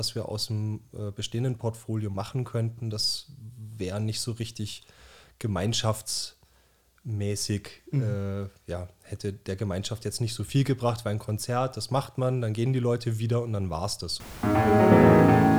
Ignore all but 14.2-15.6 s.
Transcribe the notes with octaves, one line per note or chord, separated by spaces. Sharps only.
G#2
A2
G#3
F#3
E3
D#3
C#3
A2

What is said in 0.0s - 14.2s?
was wir aus dem äh, bestehenden Portfolio machen könnten, das wäre nicht so richtig gemeinschafts- mäßig mhm. äh, ja, hätte der Gemeinschaft jetzt nicht so viel gebracht, weil ein Konzert, das macht man, dann gehen die Leute wieder und dann war es das.